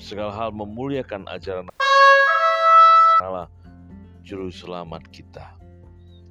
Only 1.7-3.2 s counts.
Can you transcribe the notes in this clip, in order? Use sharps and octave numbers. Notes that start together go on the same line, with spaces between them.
C#5
E5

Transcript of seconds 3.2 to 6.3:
Allah, juru selamat kita.